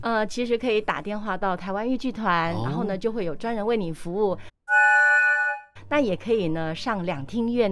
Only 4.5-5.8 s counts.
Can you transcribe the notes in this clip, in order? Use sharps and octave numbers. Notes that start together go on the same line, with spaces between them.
D5 G#5 F#6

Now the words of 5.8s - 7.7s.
那也可以呢上两厅院。